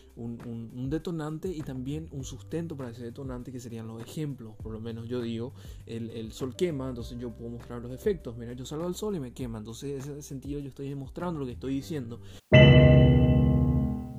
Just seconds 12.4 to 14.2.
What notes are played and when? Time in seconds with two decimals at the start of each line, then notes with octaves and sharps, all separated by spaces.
12.51 E1 C#2 D#5 B6 E7 F#7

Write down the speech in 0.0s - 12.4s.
un, detonante y también un sustento para ese detonante que serían los ejemplos, por lo menos yo digo, el, sol quema, entonces yo puedo mostrar los efectos, mira, yo salgo al sol y me quema, entonces en ese sentido yo estoy demostrando lo que estoy diciendo.